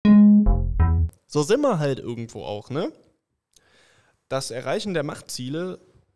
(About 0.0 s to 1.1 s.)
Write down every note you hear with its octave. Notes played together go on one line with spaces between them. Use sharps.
G#3
F1
E2